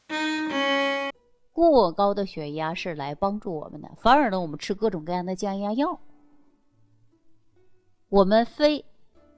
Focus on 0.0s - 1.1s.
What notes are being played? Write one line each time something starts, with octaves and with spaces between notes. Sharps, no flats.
D#4
C#4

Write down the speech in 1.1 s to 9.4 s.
过高的血压是来帮助我们的，反而呢，我们吃各种各样的降压药，我们非